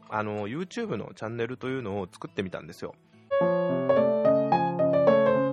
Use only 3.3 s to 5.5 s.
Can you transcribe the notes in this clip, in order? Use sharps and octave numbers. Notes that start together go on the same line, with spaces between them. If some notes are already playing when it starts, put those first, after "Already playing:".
Already playing: C#5
F3
C3
C#5
A3 D5
C#3 D#5
F3 G#5
C#3 D#5
D5
A3 C#5
C5
C#3